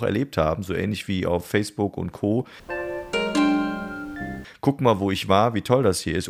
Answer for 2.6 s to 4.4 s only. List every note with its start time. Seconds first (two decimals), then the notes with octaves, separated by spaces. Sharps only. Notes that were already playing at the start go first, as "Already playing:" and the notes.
2.69 F4 C5 D5 A5
3.13 F#3 G#3 A#4 F6
3.35 D4 C5 G5
4.16 C2 F5 A6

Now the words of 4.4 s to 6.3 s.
Guck mal, wo ich war, wie toll das hier ist.